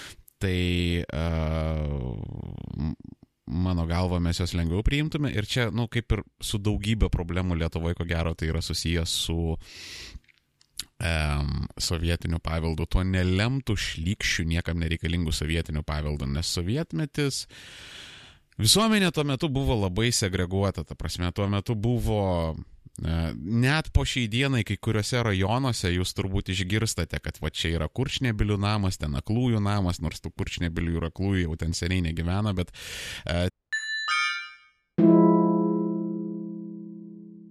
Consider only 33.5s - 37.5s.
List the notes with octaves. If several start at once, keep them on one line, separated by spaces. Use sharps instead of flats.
A6
D#6 F6 G6 C#7 D7
F3 G#3 E4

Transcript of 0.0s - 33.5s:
tai uh, mano galva mes juos lengviau priimtume. Ir čia, na, nu, kaip ir su daugybė problemų Lietuvoje, ko gero, tai yra susijęs su um, sovietiniu paveldu, tuo nelemtų šlykščių, niekam nereikalingų sovietiniu paveldu, nes sovietmetis Visuomenė tuo metu buvo labai segreguota, ta prasme, tuo metu buvo Net po šiai dienai kai kuriuose rajonuose jūs turbūt išgirstate, kad va čia yra kurčnebilių namas, ten aklųjų namas, nors tų kurčnebilių ir aklųjų jau ten seniai negyvena, bet e,